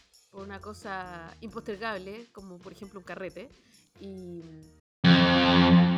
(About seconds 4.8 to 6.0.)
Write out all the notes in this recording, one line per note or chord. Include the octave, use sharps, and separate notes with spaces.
F2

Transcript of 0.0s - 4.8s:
por una cosa impostergable, como por ejemplo un carrete, y